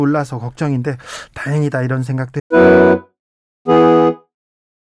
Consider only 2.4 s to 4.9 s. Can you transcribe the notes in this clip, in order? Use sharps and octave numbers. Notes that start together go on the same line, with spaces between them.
F#2 F#3 B3 E4 B4
E3 B3 G#4